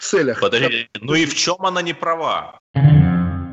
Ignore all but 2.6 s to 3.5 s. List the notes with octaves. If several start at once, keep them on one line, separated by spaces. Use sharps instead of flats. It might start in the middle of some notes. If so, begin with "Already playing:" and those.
C#3
D3
F2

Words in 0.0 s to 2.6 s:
целях? Подожди, ну и в чем она не права?